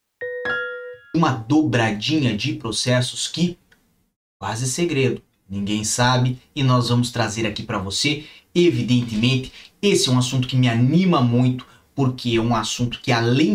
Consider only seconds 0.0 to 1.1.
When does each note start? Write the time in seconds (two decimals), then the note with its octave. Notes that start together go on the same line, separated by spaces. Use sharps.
0.21 B4 A#6
0.45 F6 G#6